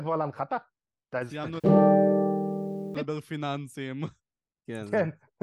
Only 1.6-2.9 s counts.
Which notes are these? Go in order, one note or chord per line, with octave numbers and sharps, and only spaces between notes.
D#3 G3 G4 A4 D5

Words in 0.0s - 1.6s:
כבר להנחתה? סיימנו